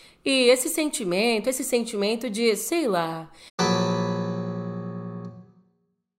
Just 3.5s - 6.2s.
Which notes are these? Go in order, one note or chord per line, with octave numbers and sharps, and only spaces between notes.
A#1 F#3 B4 A5 B5 D6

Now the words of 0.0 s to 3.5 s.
E esse sentimento, esse sentimento de, sei lá,